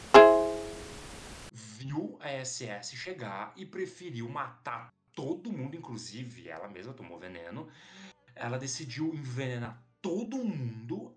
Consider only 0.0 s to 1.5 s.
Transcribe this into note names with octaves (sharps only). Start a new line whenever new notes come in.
E4 G#4 C5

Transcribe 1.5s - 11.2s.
viu a SS chegar e preferiu matar todo mundo, inclusive ela mesma tomou veneno. Ela decidiu envenenar todo mundo